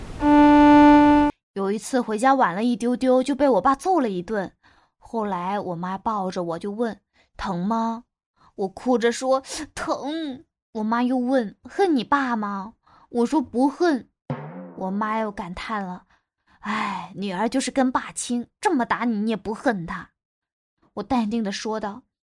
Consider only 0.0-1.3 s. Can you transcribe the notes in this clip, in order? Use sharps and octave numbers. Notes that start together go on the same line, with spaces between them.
D4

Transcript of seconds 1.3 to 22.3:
有一次回家晚了一丢丢，就被我爸揍了一顿。后来我妈抱着我就问：“疼吗？”我哭着说：“疼。”我妈又问：“恨你爸吗？”我说：“不恨。”我妈又感叹了：“哎，女儿就是跟爸亲，这么打你，你也不恨他。”我淡定的说道